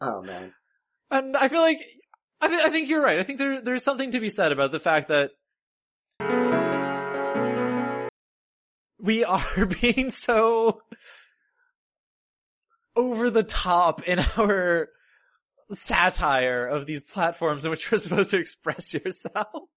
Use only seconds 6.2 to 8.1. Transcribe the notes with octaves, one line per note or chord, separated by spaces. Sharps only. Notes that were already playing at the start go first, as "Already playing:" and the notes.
Already playing: C#3 F#3 A3
B3
C#3 F#3 A3 E4
C#4
C#4
B2 A3 C#4
B3
B3
C#4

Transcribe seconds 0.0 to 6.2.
Oh man. And I feel like, I, th- I think you're right. I think there, there's something to be said about the fact that